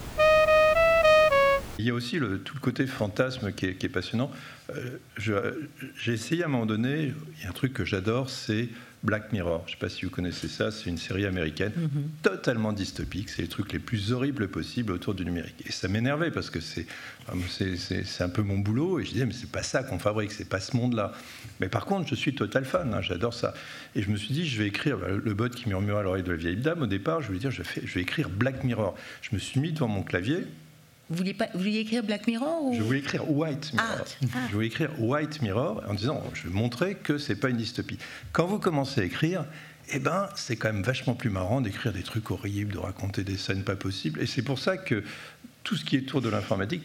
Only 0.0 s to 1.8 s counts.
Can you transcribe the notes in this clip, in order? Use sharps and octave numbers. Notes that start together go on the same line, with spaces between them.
D#5
D#5
E5
D#5
C#5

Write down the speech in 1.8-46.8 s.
il y a aussi le, tout le côté fantasme qui est, passionnant. Euh, j'ai essayé à un moment donné, il y a un truc que j'adore, c'est Black Mirror. Je ne sais pas si vous connaissez ça, c'est une série américaine mhm. totalement dystopique. C'est les trucs les plus horribles possibles autour du numérique. Et ça m'énervait parce que c'est un peu mon boulot et je disais mais c'est pas ça qu'on fabrique, c'est pas ce monde-là. Mais par contre, je suis total fan, hein, j'adore ça. Et je me suis dit je vais écrire le bot qui murmure à l'oreille de la vieille dame. Au départ, je vais dire je vais, je vais écrire Black Mirror. Je me suis mis devant mon clavier vous vouliez, pas, vous écrire Black Mirror Je voulais écrire White Mirror. Ah, ah. Je voulais écrire White Mirror en disant je vais montrer que c'est pas une dystopie. Quand vous commencez à écrire, eh ben, c'est quand même vachement plus marrant d'écrire des trucs horribles, de raconter des scènes pas possibles. Et c'est pour ça que tout ce qui est autour de l'informatique,